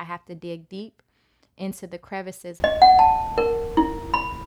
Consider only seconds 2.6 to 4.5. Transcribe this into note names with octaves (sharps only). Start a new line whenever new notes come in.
D#5
F#5
A5
A#4
E4
B5